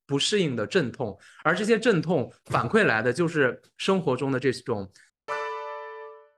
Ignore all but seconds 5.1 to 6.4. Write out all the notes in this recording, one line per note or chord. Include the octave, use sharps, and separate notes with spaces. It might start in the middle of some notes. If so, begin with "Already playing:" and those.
A4 D5 B5 D6 E6 F#6